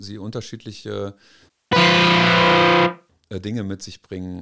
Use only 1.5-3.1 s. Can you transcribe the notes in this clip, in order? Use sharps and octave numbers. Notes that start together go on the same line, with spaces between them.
F3 B4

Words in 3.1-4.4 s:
Dinge mit sich bringen.